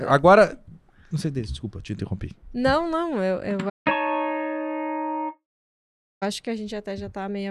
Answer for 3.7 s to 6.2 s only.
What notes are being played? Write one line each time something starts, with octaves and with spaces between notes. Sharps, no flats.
D#4 C#5 A5 C#6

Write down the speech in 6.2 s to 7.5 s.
acho que a gente até já tá meio